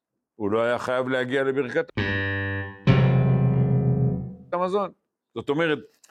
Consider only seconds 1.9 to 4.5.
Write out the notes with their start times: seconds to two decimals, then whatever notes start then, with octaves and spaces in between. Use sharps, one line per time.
1.97 G2
2.87 E1 C3 F#3 G3